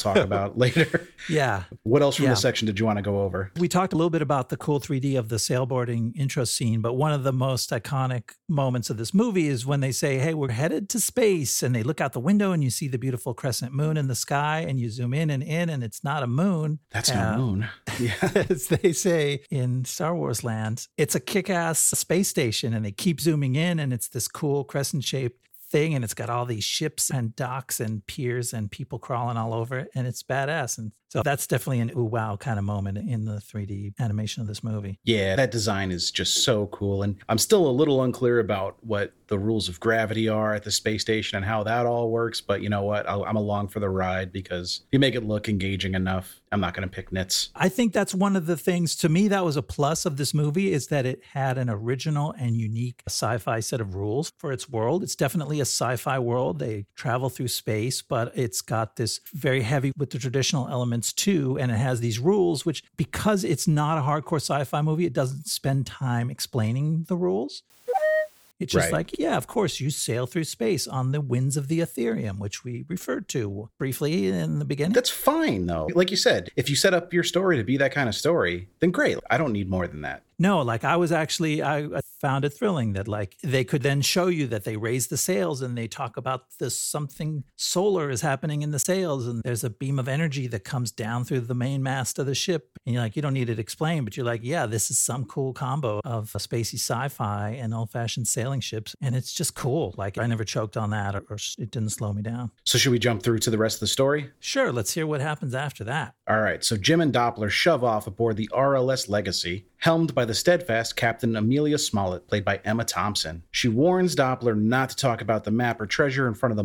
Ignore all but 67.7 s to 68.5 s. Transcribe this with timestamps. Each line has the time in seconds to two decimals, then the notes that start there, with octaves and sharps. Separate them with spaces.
67.88 B4
67.94 G5
68.00 D#5